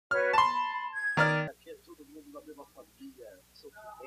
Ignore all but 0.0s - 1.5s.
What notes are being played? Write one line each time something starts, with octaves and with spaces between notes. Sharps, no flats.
F#4 B4 C#5 F6
A5 B5 C6
G#6
D#3 D5 F6